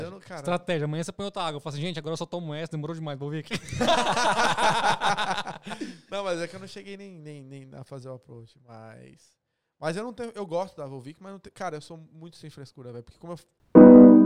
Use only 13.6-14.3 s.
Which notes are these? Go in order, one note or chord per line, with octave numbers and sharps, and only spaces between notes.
G3 B3 D#4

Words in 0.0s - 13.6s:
eu não, cara. Estratégia. Amanhã você põe outra água. Eu falo assim, gente, agora eu só tomo essa, demorou demais, vou ver aqui. não, mas é que eu não cheguei nem, nem, nem a fazer o approach, mas. Mas eu não tenho. Eu gosto da Volvic, mas não tenho, cara, eu sou muito sem frescura, velho. Porque como eu,